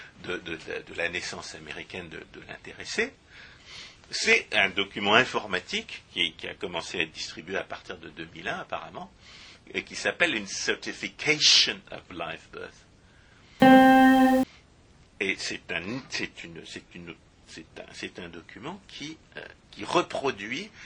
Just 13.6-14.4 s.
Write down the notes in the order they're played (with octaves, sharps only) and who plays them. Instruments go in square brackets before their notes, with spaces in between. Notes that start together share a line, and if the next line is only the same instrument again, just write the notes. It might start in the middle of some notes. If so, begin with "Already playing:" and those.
[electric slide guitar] C4